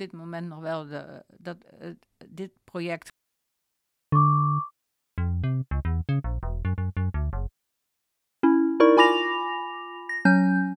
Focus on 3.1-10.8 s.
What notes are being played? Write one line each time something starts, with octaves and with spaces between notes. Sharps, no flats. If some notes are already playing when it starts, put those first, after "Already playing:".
D3 C#6 D6
F2
C3
C#2
E2
C#3
A#1
E1
F#2
F#2
F#2
D2
F#1
C#4 E4
D#4 E4 A#4 D5 C#6
F4 G#5 B5 D6 A#6 F7
A#6
F#3 C#4 G#5 G6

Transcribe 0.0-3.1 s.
dit moment nog wel de. Dat, uh, dit project